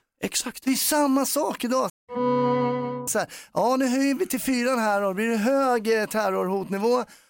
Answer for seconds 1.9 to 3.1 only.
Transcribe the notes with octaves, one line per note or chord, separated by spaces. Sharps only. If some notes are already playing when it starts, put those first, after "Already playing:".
C#3 B3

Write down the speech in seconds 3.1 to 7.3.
Så här, ja, nu höjer vi till fyran här och blir det hög eh, terrorhotnivå.